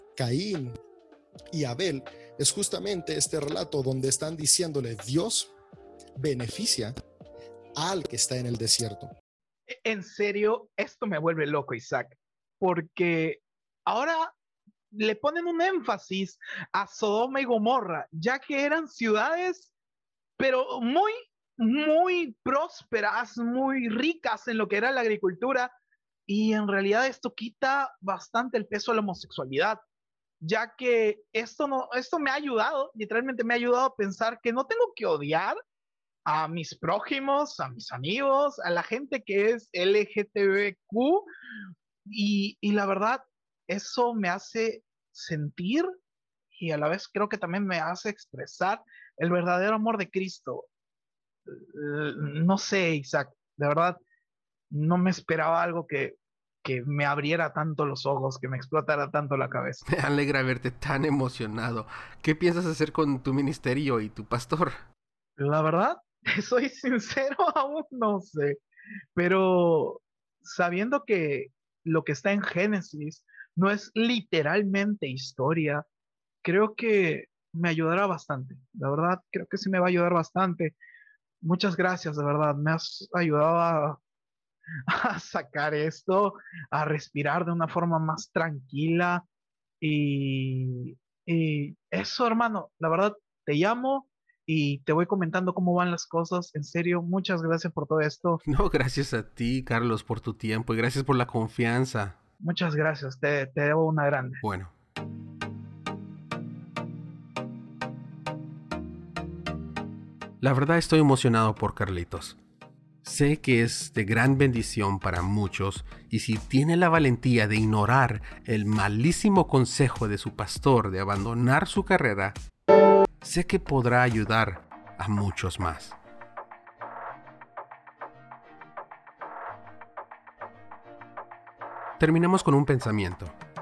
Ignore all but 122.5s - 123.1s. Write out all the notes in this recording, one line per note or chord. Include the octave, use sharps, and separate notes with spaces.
G3 A4